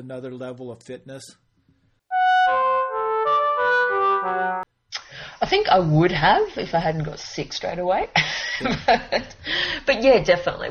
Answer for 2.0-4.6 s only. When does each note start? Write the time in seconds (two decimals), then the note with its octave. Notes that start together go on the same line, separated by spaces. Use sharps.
2.12 F#5
2.47 C5
2.91 A4
3.25 D5
3.58 B4
3.91 G4
4.23 F#3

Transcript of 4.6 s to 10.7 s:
I think I would have if I hadn't got sick straight away. Yeah. but, but yeah, definitely.